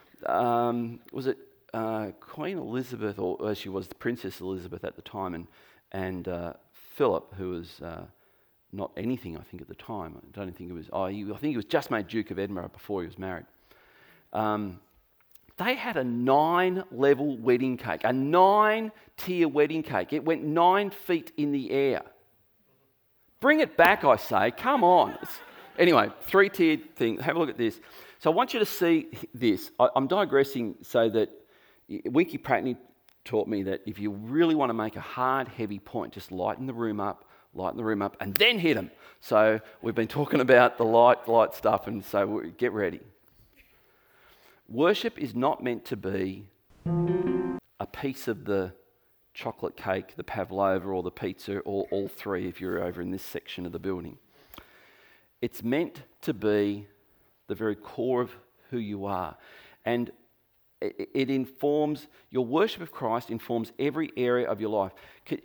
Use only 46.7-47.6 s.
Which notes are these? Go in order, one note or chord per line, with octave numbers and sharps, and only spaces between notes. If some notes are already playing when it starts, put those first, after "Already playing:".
E3 F3
F#3 G3
F#3 C4